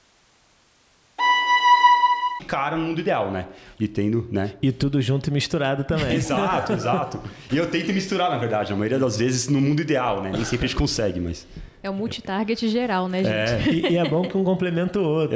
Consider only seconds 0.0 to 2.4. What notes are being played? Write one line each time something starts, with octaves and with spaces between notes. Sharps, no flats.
B5